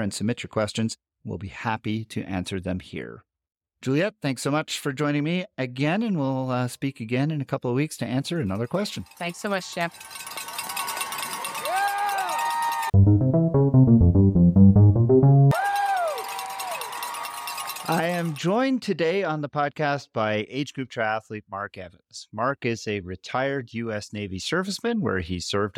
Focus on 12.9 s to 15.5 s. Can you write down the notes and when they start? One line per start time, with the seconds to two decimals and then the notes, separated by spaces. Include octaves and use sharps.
12.94 G2
13.07 G#2
13.21 C3
13.34 E3
13.54 C#3
13.74 C3
13.87 A#2
14.01 F2
14.15 G2
14.35 F2
14.56 G2
14.76 G#2
14.96 A#2
15.09 C3
15.23 C#3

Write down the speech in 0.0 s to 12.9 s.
and submit your questions. We'll be happy to answer them here. Juliet, thanks so much for joining me again, and we'll uh, speak again in a couple of weeks to answer another question. Thanks so much, Jeff.